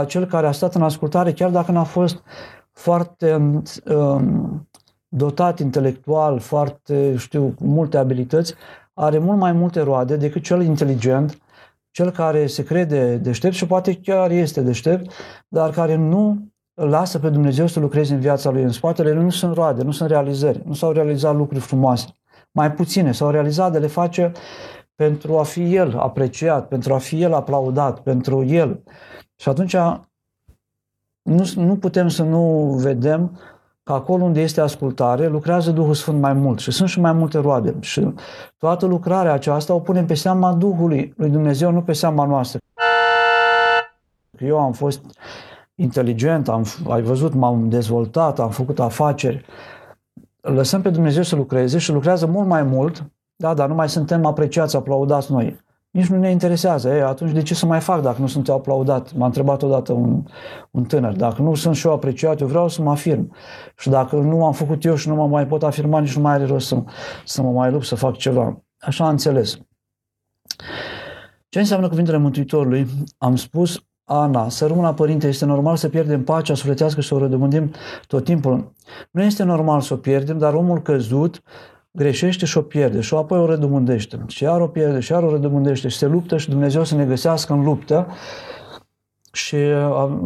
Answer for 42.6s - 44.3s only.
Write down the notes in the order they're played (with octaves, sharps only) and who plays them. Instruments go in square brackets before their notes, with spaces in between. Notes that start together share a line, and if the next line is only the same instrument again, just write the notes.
[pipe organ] A#4 F5 A5 E6 F#6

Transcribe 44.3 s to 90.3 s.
că eu am fost inteligent, am, ai văzut, m-am dezvoltat, am făcut afaceri. Lăsăm pe Dumnezeu să lucreze și lucrează mult mai mult, da, dar nu mai suntem apreciați, aplaudați noi nici nu ne interesează. Ei, atunci de ce să mai fac dacă nu sunt eu aplaudat? M-a întrebat odată un, un tânăr. Dacă nu sunt și eu apreciat, eu vreau să mă afirm. Și dacă nu am făcut eu și nu mă mai pot afirma, nici nu mai are rost să, să mă mai lupt să fac ceva. Așa am înțeles. Ce înseamnă cuvintele Mântuitorului? Am spus, Ana, să rămână părinte, este normal să pierdem pacea sufletească și să o rădămândim tot timpul. Nu este normal să o pierdem, dar omul căzut greșește și o pierde și apoi o rădămândește și iar o pierde și iar o rădămândește și se luptă și Dumnezeu să ne găsească în luptă și,